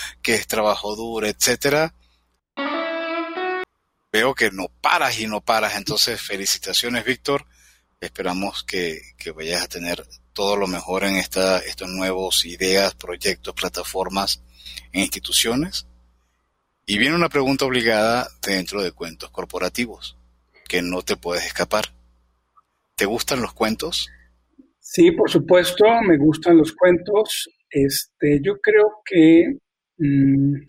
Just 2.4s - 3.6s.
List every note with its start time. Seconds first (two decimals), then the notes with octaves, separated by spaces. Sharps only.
2.59 C#4
2.65 D4
2.74 E4
3.37 F#4